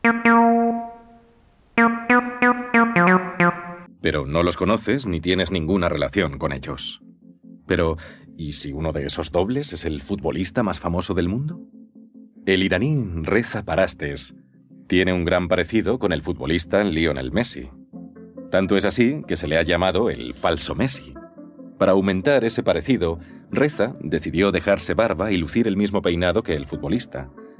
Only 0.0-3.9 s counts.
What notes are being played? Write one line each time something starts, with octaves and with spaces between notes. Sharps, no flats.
A#3
A#3
A#3
B3
B3
A#3
F3
F#3
F3